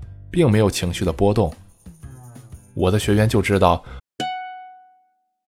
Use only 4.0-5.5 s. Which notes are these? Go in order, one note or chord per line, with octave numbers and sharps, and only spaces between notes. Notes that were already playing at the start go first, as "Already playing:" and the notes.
F#5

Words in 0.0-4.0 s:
并没有情绪的波动。我的学员就知道，